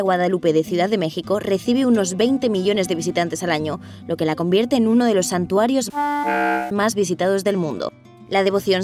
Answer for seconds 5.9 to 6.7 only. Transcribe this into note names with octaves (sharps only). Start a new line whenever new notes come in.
D4
C2